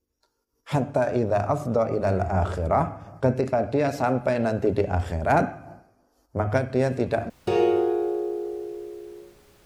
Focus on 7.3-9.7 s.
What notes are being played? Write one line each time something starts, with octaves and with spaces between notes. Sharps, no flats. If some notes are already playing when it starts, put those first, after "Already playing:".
F4 F#4 G#4 A#4 C#5